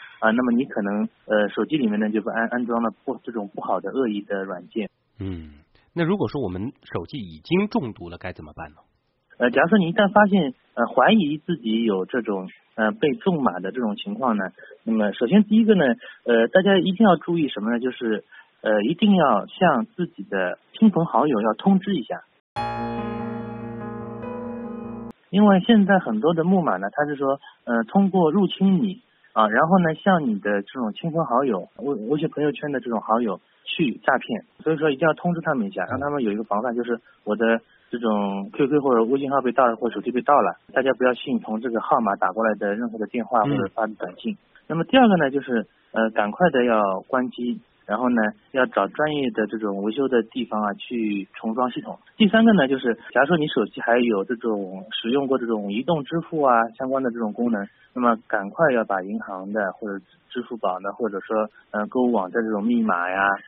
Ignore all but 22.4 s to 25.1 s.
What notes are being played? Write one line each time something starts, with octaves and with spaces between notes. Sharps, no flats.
A#1 G#5
A#2
G#3
A#1
A#1
A#2
G#3
A#1
A#1 B4
A#2
G#3
A#1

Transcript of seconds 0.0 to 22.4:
啊，那么你可能呃手机里面呢就不安安装了不这种不好的恶意的软件。嗯。那如果说我们手机已经中毒了，该怎么办呢？呃，假如说你一旦发现呃怀疑自己有这种呃被中马的这种情况呢，那么首先第一个呢，呃，大家一定要注意什么呢？就是呃一定要向自己的亲朋好友要通知一下，